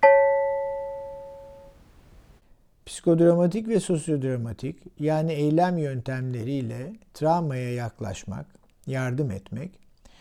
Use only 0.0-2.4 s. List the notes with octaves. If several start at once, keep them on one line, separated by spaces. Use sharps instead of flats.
C#5 A5 B6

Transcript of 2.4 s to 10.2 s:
psikodramatik ve sosyodramatik yani eylem yöntemleriyle travmaya yaklaşmak, yardım etmek